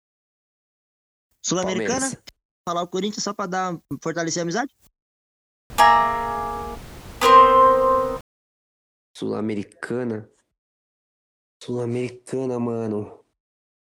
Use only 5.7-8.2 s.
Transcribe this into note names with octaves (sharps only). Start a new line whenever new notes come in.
A#3 G#4 E5 A#5
B3 C4 A#4 C5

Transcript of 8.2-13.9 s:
Sul-Americana? Sul-Americana, mano.